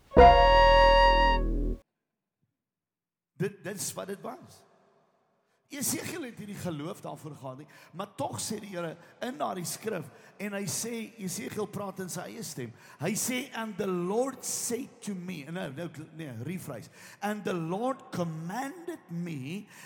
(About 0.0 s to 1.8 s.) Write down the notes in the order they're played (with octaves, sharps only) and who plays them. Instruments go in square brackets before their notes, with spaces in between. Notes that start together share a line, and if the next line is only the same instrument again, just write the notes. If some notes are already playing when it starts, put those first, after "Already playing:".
[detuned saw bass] E1 [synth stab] C2 B4 F5 [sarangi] C#5 [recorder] A#5